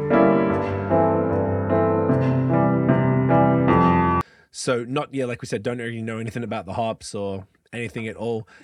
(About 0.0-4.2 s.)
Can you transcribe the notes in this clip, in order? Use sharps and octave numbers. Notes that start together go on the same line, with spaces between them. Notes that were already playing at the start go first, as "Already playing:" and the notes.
Already playing: D3 G3
G3 A#3 C#4 E4
G2
E3 A3 C4
G2
E3 A3 C4
C3
E3 G3
C3
E3 G3
F2